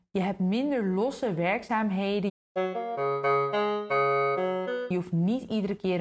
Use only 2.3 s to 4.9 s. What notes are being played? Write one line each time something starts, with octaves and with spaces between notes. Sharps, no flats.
F#3
A#3
C#3
C#3
G#3
C#3
F#3
B3